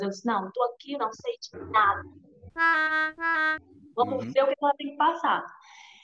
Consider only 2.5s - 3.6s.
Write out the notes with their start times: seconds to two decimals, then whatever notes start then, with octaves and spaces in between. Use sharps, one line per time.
2.58 E4
2.74 D#4
2.89 D#4
3.20 E4
3.35 D#4